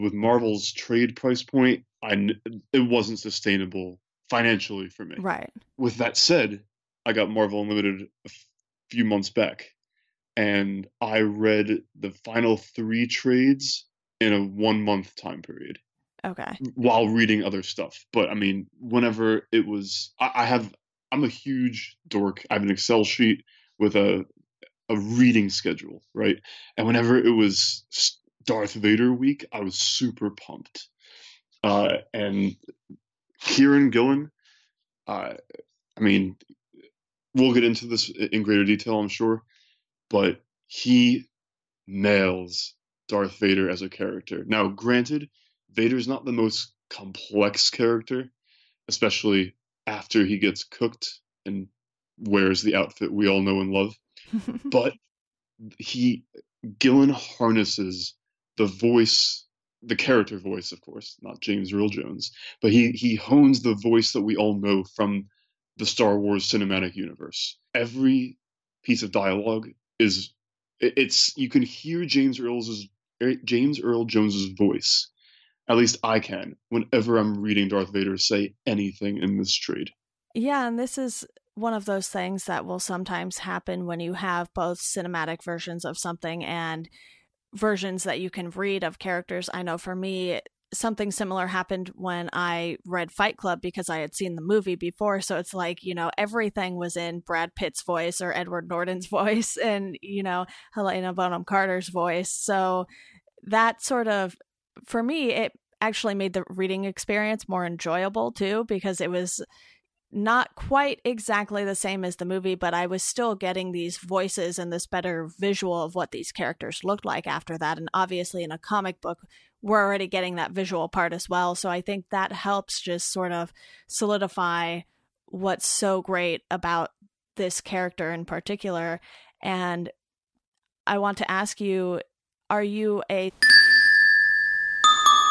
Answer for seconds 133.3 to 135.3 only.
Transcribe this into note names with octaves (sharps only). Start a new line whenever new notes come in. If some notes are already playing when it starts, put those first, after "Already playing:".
A6
G#6
D#6
D6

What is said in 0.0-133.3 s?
with Marvel's trade price point, I it wasn't sustainable financially for me. Right. With that said, I got Marvel Unlimited a few months back, and I read the final three trades in a one month time period. Okay. While reading other stuff, but I mean, whenever it was, I, I have, I'm a huge dork. I have an Excel sheet with a a reading schedule, right? And whenever it was Darth Vader week, I was super pumped. Uh, and Kieron Gillen, uh, I mean, we'll get into this in greater detail, I'm sure, but he nails Darth Vader as a character. Now, granted, Vader's not the most complex character, especially after he gets cooked and wears the outfit we all know and love. but he Gillen harnesses the voice the character voice, of course, not James Earl Jones, but he he hones the voice that we all know from the Star Wars cinematic universe. Every piece of dialogue is it's you can hear James Earl's James Earl Jones's voice. At least I can whenever I'm reading Darth Vader say anything in this trade. Yeah, and this is one of those things that will sometimes happen when you have both cinematic versions of something and versions that you can read of characters. I know for me, something similar happened when I read Fight Club because I had seen the movie before. So it's like, you know, everything was in Brad Pitt's voice or Edward Norton's voice and, you know, Helena Bonham Carter's voice. So that sort of, for me, it actually made the reading experience more enjoyable too because it was not quite exactly the same as the movie, but I was still getting these voices and this better visual of what these characters looked like after that. And obviously, in a comic book, we're already getting that visual part as well. So I think that helps just sort of solidify what's so great about this character in particular. And I want to ask you are you a